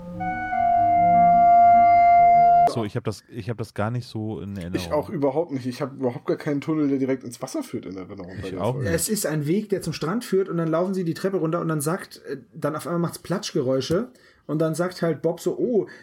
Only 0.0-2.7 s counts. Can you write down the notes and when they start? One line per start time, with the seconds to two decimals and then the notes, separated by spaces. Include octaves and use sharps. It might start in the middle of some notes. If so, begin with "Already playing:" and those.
Already playing: F3
0.10 G#2
0.20 F#5
0.31 A#3
0.51 A#3 F5
0.72 G#2
0.93 F3
1.12 A#3
1.33 A#3
1.54 G#2
1.74 A#3
1.95 A#3
2.15 D#3
2.36 D#3